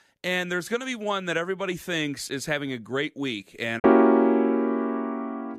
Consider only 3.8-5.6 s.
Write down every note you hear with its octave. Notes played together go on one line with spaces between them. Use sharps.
A#3 C#4 E4 F#4 G4 A#4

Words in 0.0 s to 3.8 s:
And there's going to be one that everybody thinks is having a great week, and